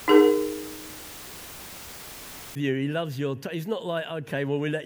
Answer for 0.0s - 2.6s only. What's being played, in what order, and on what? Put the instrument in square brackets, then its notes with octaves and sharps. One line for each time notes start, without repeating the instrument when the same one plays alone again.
[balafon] D#4 G#4 A#4